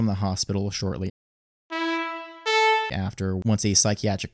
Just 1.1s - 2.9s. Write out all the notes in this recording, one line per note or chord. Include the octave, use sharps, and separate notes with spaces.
E4
A4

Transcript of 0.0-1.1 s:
from the hospital shortly